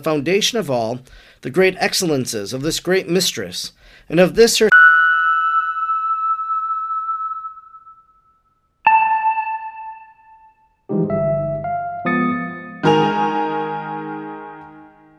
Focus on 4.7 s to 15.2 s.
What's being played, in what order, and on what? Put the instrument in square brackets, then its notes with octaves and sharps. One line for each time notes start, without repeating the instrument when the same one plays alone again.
[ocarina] E6 [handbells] F#6
[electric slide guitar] A5
[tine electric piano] E3 F3 G3 G#3 D#4 G4
G1 E5
F5
F3 G#3 B3 D#6 A6 C#7
[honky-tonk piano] D#3 G#3 A#4 G#5 F7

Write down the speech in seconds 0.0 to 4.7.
foundation of all, the great excellences of this great mistress, and of this her